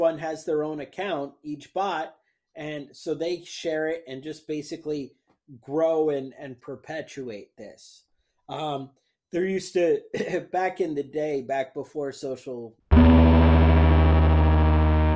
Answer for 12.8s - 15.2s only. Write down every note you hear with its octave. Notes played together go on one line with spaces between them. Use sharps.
D#2 B3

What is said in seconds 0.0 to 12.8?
one has their own account, each bot, and so they share it and just basically grow and and perpetuate this. Um, there used to back in the day, back before social